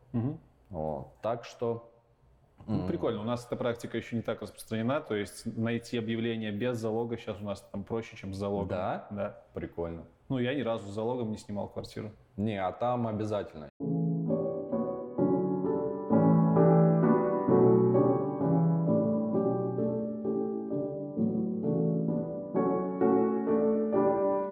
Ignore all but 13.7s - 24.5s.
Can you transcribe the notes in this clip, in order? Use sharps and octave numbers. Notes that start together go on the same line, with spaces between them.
C#3 E3 A3
B3 D4 G4 C#5
B3 F#4 C#5
D3 F#3 C#4 F#4
G3 D4 A4
A2 E3 G3 C#4
E3 A3 D4 G4
G3 B3 D4 F#4
B2 F#3 A3 C#4 F#4
D3 G3 C#4 G4 C#5
C#3 E3 G3 C#4
A2 G3 D4 A4 D5
B2 F#3 C#4 G4 D5
A3 D4 A4 D5
A3 C#4 E4 G4
D3 G3 D4 G4 D5
A2 F#3 B3
C#3 E3 A3 D4 F#4
G3 B3 D4
F#3 C#4 F#4 A4 C#5
A3 C#4 F#4
A3 D4 A4 D5
G3 D4 G4 D5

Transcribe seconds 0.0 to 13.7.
Мгм. Вот. Так что... Ну, прикольно, у нас эта практика еще не так распространена, то есть найти объявление без залога сейчас у нас там проще, чем с залогом. Да? Да. Прикольно. Ну, я ни разу с залогом не снимал квартиру. Не, а там обязательно.